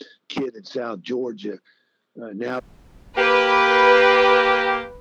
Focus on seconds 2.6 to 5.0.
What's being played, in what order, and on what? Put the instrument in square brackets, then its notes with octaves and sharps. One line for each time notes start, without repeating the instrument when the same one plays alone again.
[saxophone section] A#3 G4 [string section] B4